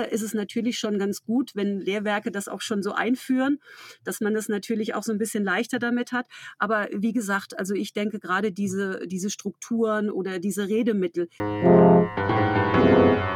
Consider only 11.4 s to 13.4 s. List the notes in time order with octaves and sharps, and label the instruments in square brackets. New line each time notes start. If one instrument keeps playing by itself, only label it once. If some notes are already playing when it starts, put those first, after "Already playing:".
Already playing: [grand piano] G#2
[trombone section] F2 C3 F3 G#3
[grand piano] G2
A2
G#2
G2
[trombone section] C2 C3 F3 G#3 B3 [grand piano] F#2
[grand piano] G2